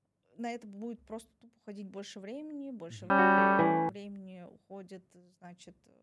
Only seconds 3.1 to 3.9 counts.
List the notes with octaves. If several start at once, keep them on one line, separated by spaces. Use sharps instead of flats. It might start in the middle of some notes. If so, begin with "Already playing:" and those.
Already playing: G3 C#4
F#4
A3
E3